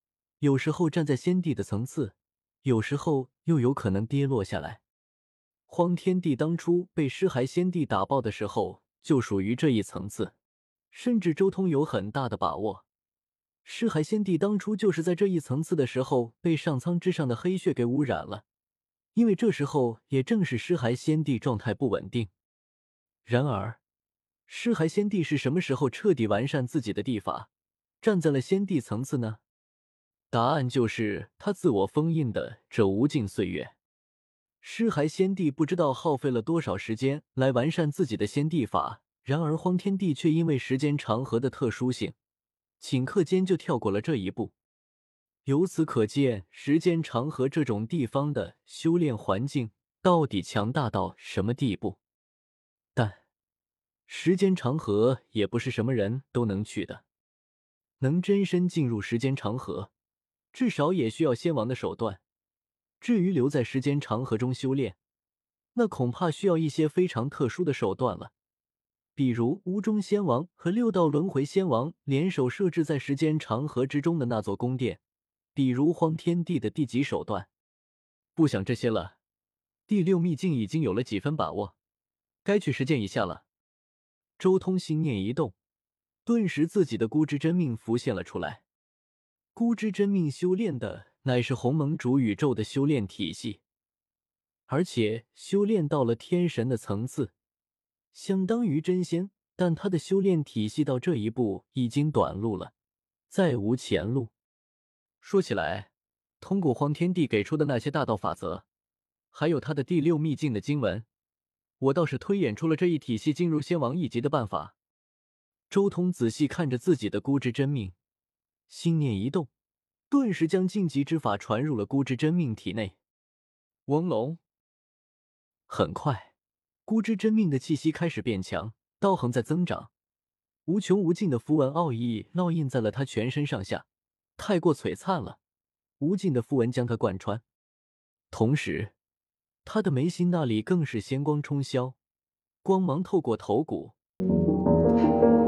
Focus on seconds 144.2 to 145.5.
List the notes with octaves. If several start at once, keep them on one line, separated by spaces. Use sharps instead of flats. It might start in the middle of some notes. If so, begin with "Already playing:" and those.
Already playing: F#3 A#3
E2
D#3
E2
A#3
D#3
A#3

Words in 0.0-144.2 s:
有时候站在先帝的层次，有时候又有可能跌落下来。荒天帝当初被尸骸先帝打爆的时候，就属于这一层次，甚至周通有很大的把握，尸骸先帝当初就是在这一层次的时候被上苍之上的黑血给污染了，因为这时候也正是尸骸先帝状态不稳定。然而，尸骸先帝是什么时候彻底完善自己的地法，站在了先帝层次呢？答案就是他自我封印的这无尽岁月。尸骸先帝不知道耗费了多少时间来完善自己的先帝法，然而荒天帝却因为时间长河的特殊性，顷刻间就跳过了这一步。由此可见，时间长河这种地方的修炼环境到底强大到什么地步。但时间长河也不是什么人都能去的，能真身进入时间长河。至少也需要仙王的手段。至于留在时间长河中修炼，那恐怕需要一些非常特殊的手段了，比如无中仙王和六道轮回仙王联手设置在时间长河之中的那座宫殿，比如荒天地的地级手段。不想这些了，第六秘境已经有了几分把握，该去实践一下了。周通心念一动，顿时自己的孤之真命浮现了出来。孤之真命修炼的乃是鸿蒙主宇宙的修炼体系，而且修炼到了天神的层次，相当于真仙。但他的修炼体系到这一步已经短路了，再无前路。说起来，通过荒天帝给出的那些大道法则，还有他的第六秘境的经文，我倒是推演出了这一体系进入仙王一级的办法。周通仔细看着自己的孤之真命。心念一动，顿时将晋级之法传入了孤之真命体内。嗡隆！很快，孤之真命的气息开始变强，道行在增长，无穷无尽的符文奥义烙印在了他全身上下，太过璀璨了，无尽的符文将他贯穿。同时，他的眉心那里更是仙光冲霄，光芒透过头骨，